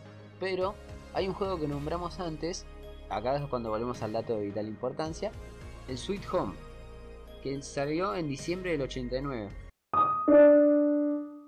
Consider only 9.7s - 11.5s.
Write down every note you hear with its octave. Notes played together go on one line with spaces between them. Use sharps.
D#6
D4